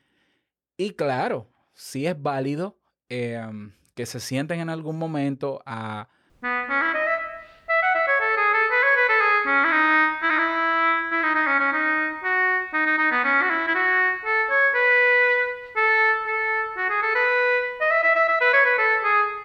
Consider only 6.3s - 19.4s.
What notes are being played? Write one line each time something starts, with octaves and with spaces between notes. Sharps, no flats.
B3
C#4
E4
D#5
E5
E5
F#5
E5
C#5
A4
G#4
A4
B4
C#5
B4
A4
G#4
C#4
E4
D#4
E4
D#4
E4
E4
D#4
D#4
C#4
C#4
D#4
F#4
D#4
D#4
D#4
B3
C#4
F#4
E4
E4
F#4
A4
C#5
B4
A4
A4
F#4
G#4
A4
B4
D#5
E5
E5
E5
E5
B4
C#5
B4
A4
G#4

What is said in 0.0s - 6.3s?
Y claro, sí es válido eh, que se sienten en algún momento a,